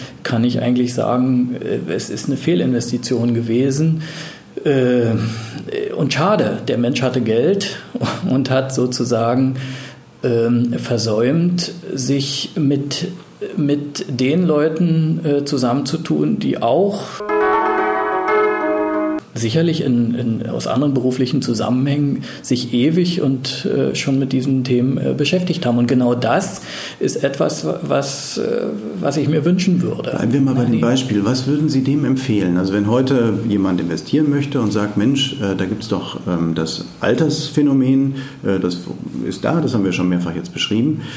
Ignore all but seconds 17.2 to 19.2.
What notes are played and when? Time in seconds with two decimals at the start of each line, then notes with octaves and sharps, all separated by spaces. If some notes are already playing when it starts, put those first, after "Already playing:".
Already playing: G#3
17.29 E4 G#4
17.40 F#3 F#4
17.53 A4
17.62 A3 G#4
17.78 F#3 F#4
17.95 E4
18.12 F#3
18.28 G#3 G#4
18.45 G#3
18.61 D#4
18.77 D#4
18.94 G#3